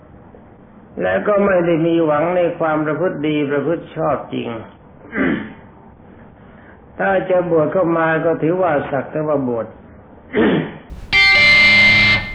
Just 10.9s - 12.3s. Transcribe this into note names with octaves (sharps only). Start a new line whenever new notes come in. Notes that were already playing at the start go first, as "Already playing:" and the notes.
G4 C7
G#2 D5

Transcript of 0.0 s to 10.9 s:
และก็ไม่ได้มีหวังในความประพฤติดีประพฤติชอบจริงถ้าจะบวชเข้ามาก็ถือว่าสักแต่ว่าบวช